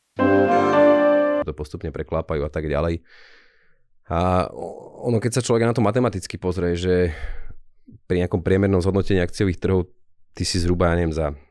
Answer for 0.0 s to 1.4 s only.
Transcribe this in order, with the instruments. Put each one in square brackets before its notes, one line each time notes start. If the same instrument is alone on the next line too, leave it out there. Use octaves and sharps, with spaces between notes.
[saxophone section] G2 [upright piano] C4 C5
[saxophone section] D3 G3 A#3 F4
[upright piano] D4 D5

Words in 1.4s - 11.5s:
čo to postupne preklápajú a tak ďalej. A ono, keď sa človek na to matematicky pozrie, že pri nejakom priemernom zhodnotení akciových trhov ty si zhruba, ja neviem, za